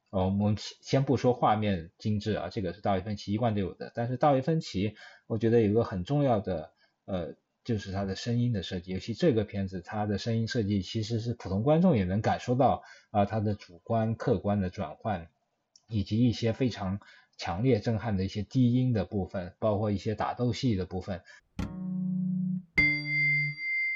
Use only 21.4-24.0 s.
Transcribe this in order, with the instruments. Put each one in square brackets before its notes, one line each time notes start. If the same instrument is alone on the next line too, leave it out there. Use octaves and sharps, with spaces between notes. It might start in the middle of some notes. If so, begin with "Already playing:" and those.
[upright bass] D#3 F#3
[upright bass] D3 [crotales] C7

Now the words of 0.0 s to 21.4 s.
哦，我们先不说画面精致啊，这个是大卫芬奇一贯都有的。但是大卫芬奇，我觉得有个很重要的，呃，就是他的声音的设计。尤其这个片子，他的声音设计其实是普通观众也能感受到啊，他的主观客观的转换，以及一些非常强烈震撼的一些低音的部分，包括一些打斗戏的部分，